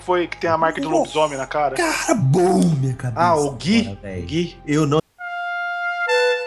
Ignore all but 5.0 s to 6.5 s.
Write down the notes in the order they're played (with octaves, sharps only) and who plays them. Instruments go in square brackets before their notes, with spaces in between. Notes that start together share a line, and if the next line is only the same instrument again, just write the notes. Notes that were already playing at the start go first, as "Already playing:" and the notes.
[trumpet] F5
[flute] B4 [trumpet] A5